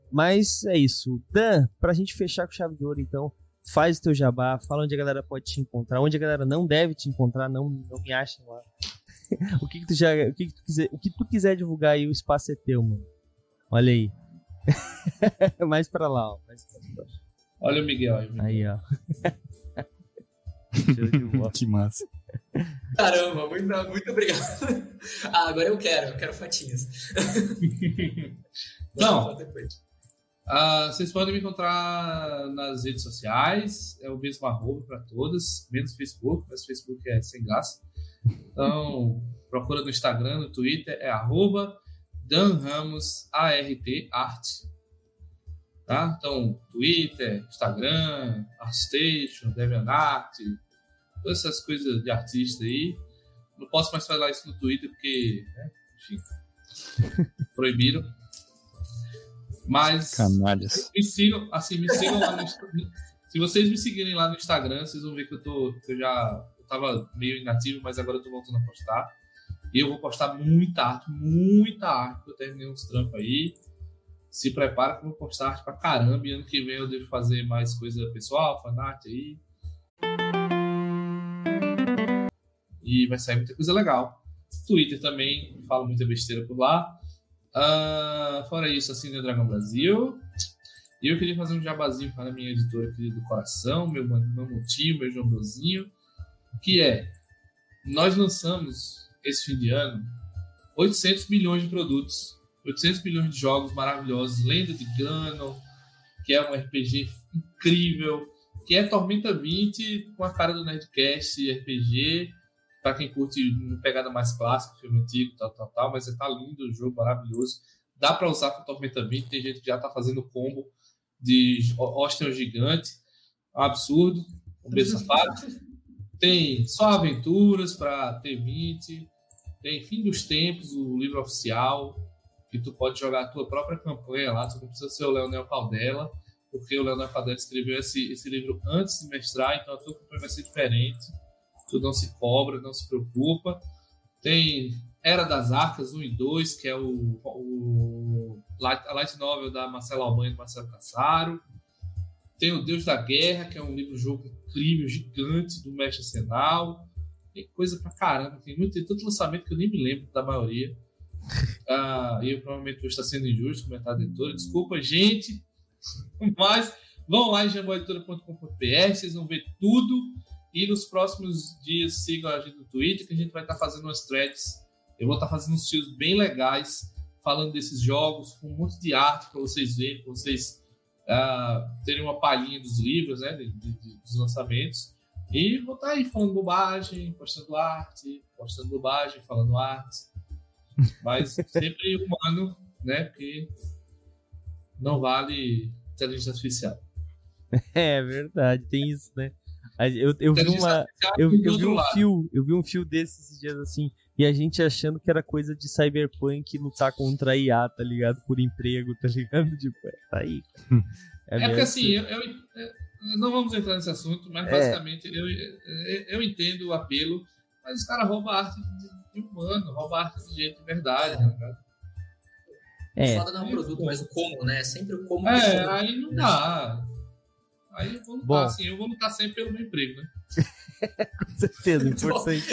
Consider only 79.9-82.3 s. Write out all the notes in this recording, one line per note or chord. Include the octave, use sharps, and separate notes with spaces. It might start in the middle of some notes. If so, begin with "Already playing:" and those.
F3 A4
A4
G4
F4
G3 E4
D4
C4
B3
G3 A3
B3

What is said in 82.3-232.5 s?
E vai sair muita coisa legal. Twitter também, falo muita besteira por lá. Uh, fora isso, assim, no Dragão Brasil. E eu queria fazer um jabazinho para a minha editora querida do coração, meu mamutinho, meu jombozinho, que é, nós lançamos esse fim de ano 800 milhões de produtos, 800 milhões de jogos maravilhosos, Lenda de Ganon, que é um RPG incrível, que é Tormenta 20 com a cara do Nerdcast RPG, para quem curte uma pegada mais clássica, filme antigo, tal, tal, tal, mas tá lindo o jogo, maravilhoso. Dá para usar com Tormenta 20, tem gente que já tá fazendo combo de Austin Gigante, um absurdo, um beijo safado. Tem só aventuras para T20, tem Fim dos Tempos, o livro oficial, que tu pode jogar a tua própria campanha lá, tu não precisa ser o Leonel Caldela, porque o Leonel Caldela escreveu esse, esse livro antes de mestrar, então a tua campanha vai ser diferente. Tu não se cobra, não se preocupa. Tem Era das Arcas 1 e 2, que é o, o light, a light novel da Marcela Albanha e Marcelo Cassaro. Tem o Deus da Guerra, que é um livro-jogo incrível, gigante, do Mestre Senal. Tem coisa pra caramba, tem, muito, tem tanto lançamento que eu nem me lembro da maioria. Ah, e eu provavelmente estar sendo injusto comentar a editora. Desculpa, gente. Mas vão lá em jamboeditora.com.br, vocês vão ver tudo. E nos próximos dias sigam a gente no Twitter, que a gente vai estar fazendo umas threads. Eu vou estar fazendo uns fios bem legais falando desses jogos, com um monte de arte para vocês verem, para vocês uh, terem uma palhinha dos livros, né, de, de, dos lançamentos. E vou estar aí falando bobagem, postando arte, postando bobagem, falando arte. Mas sempre humano, né, porque não vale inteligência artificial. É verdade, tem isso, né? Eu, eu vi uma. Eu, eu vi um fio, eu vi um fio desses dias assim, e a gente achando que era coisa de cyberpunk lutar contra a IA, tá ligado? Por emprego, tá ligado? Tipo, é, tá aí. É, é porque assim, eu, eu, não vamos entrar nesse assunto, mas é. basicamente eu, eu entendo o apelo, mas os caras roubam arte de, de humano, roubam arte de jeito de verdade, né, cara? É. Foda não é um produto, mas o como, né? Sempre o como. É, aí não dá. Aí eu vou lutar, Bom. assim, eu vou lutar sempre pelo meu emprego, né? Com certeza, importante.